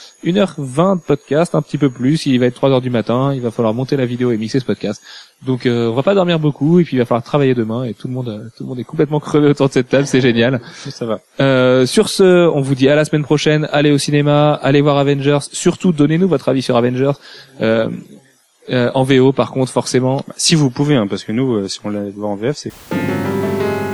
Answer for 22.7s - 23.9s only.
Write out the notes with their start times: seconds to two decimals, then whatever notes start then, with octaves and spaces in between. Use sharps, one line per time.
22.91 G#1 F#2 D3 F3
23.08 F#3
23.25 G3
23.43 A3
23.60 G#3